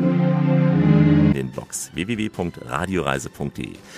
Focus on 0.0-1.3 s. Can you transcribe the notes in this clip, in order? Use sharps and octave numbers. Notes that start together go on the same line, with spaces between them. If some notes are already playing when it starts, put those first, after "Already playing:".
Already playing: D3 F3 C4
F2 D#3 G#3 D4 G#4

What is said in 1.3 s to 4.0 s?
den Blogs. www.radioreise.de.